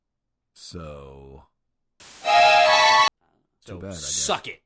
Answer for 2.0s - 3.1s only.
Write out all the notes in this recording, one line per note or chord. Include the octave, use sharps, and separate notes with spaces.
D#5 F5 G5 G#5 E6
A5 B5 C#6 B6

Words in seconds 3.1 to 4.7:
So Too bad, I guess. suck it.